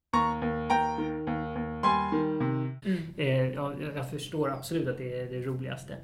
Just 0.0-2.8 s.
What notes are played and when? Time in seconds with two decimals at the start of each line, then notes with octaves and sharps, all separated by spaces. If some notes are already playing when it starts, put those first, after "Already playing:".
0.13 D#2 A#5 C#6
0.42 D#2
0.70 D#2 G5 A#5
0.98 D#3
1.27 D#2
1.55 D#2
1.83 G3 G#5 C6
2.12 D#3
2.40 C3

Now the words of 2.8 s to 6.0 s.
Mm. Eh, ja, jag förstår absolut att det är det roligaste.